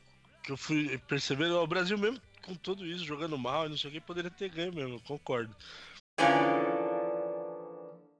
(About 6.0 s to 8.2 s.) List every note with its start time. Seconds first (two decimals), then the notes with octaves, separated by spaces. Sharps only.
6.18 D3 E3 F3 A#3 C#4 D4